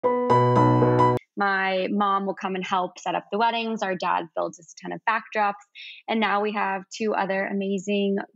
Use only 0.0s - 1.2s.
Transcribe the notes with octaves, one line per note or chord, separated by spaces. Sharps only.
B3 B5
B2 B5
B1 B5
B2
B5